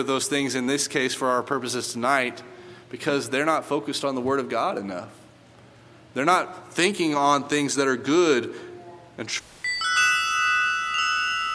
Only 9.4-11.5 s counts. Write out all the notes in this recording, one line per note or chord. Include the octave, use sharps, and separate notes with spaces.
B6
E6 F#6
D#6 F#6 E7
E6 F7